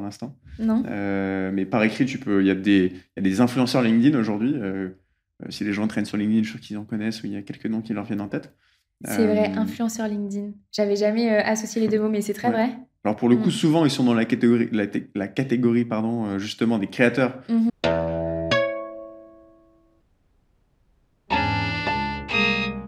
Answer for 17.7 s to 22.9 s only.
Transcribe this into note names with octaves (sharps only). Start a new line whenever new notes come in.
E2
C#5
E2 G#2 C#4 D4 A5 A#5
C#2 A5
C2 G3 G#3 A#3 D#6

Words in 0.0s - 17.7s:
l'instant. mais par écrit, tu peux. Il y, a des, y a des influenceurs LinkedIn aujourd'hui. si les gens traînent sur LinkedIn, je suis qu'ils en connaissent ou il y a quelques noms qui leur viennent en tête. C'est vrai, influenceur LinkedIn. J'avais jamais associé les deux mots, mais c'est très vrai. Alors pour le coup, mm. souvent, ils sont dans la catégorie, la, catégorie pardon, euh, justement des créateurs mm-hmm.